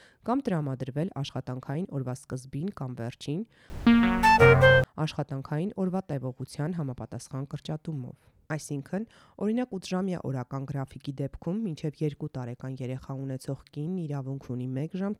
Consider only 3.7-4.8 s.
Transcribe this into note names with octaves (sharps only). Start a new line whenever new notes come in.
A#3
F#3
A5
F#2 C3 A#4
C5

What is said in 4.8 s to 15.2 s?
աշխատանքային օրվա տևողության համապատասխան կրճատումով։ Այսինքն, օրինակ 8-ժամյա օրական գրաֆիկի դեպքում մինչև 2 տարեկան երեխա ունեցող կինն իրավունք ունի 1 ժամ